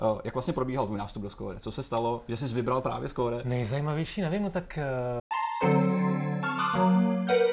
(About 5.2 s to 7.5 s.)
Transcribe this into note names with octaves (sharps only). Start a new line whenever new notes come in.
A5 A#5 C6
D3 F#3 C4 A4 C5 C6
A5 C#6 F6
A5 C6 D6 D#6 F#6
F#3 A#3
A#4 B4 F#5 F6 G6